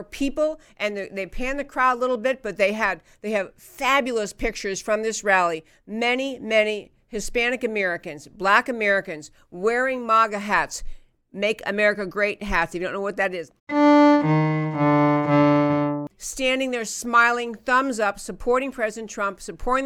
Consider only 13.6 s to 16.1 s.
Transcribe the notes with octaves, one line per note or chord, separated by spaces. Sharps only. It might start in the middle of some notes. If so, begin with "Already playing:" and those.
D4
D#3
D3
D3